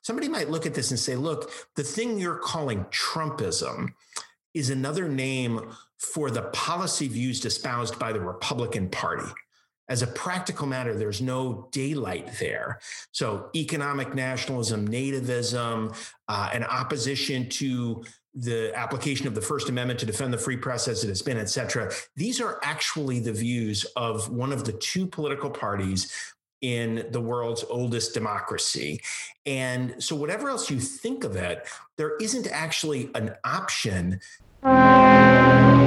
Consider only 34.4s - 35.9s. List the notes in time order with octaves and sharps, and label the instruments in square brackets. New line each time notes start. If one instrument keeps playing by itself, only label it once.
[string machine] E2 B2 G#3 C#4 [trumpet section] C4